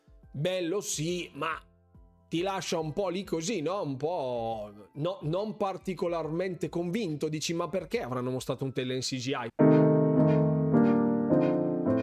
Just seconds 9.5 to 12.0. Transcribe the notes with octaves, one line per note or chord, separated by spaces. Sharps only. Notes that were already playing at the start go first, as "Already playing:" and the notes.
C3 D#3 A3 D#4
F2 D#3 A3 D#4
A#2 G3 A#3 D4
D3 F3 C4 D#4
A2 A3 C4